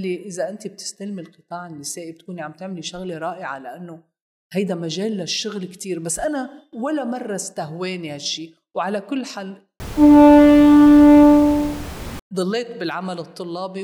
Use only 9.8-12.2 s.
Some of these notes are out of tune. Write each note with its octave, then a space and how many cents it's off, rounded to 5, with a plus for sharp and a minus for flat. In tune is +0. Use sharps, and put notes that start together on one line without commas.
D4 +0